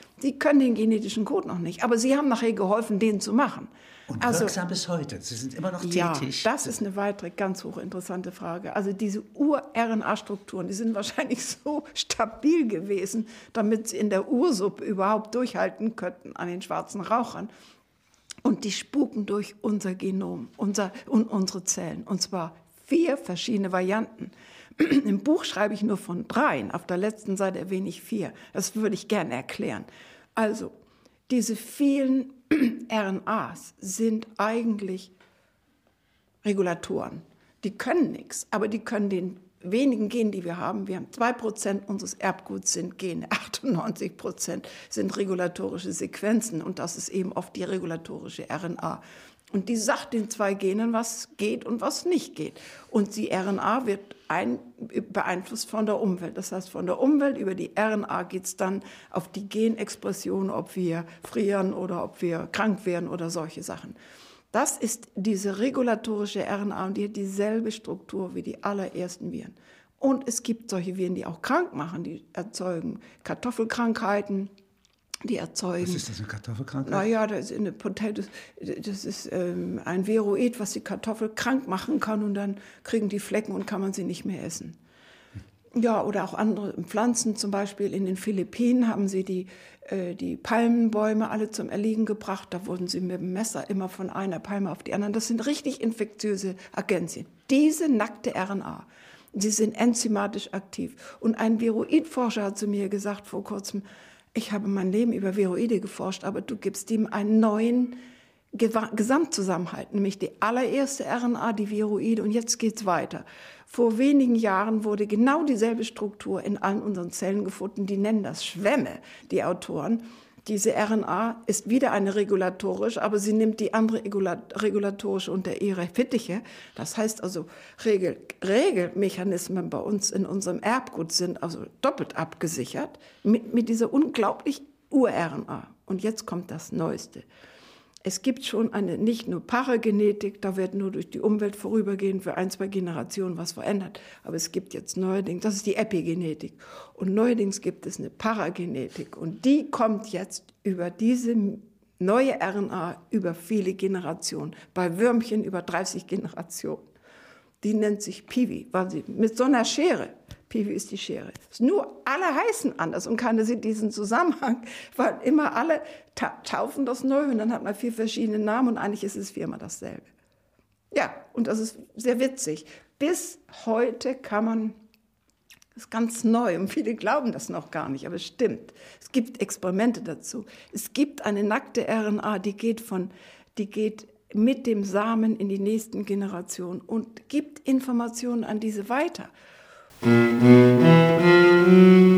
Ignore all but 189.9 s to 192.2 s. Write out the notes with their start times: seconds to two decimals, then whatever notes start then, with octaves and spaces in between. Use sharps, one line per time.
190.03 A#2
190.42 B2
190.81 E3
191.20 F3
191.60 F#3